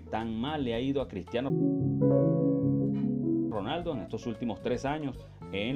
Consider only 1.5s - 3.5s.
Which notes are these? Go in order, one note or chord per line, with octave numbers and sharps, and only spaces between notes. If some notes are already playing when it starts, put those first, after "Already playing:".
Already playing: C#3 E3 F#4
C#4
C#2
C#3 B4
C#5
E3 B4
C#4
C#2
G#3
B3
E4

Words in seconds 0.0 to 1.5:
tan mal le ha ido a Cristiano